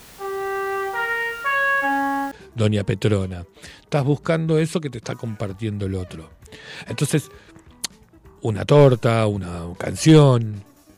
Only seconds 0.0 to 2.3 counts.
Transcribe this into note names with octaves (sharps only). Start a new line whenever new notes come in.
G4
A#4
C#5
C#4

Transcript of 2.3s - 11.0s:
Doña Petrona. Estás buscando eso que te está compartiendo el otro. Entonces, una torta, una canción,